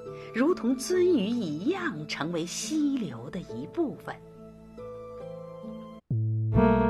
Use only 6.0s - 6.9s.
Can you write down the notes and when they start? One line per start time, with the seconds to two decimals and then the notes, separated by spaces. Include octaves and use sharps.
6.11 A2
6.54 B1 F3 G3 A3 A#3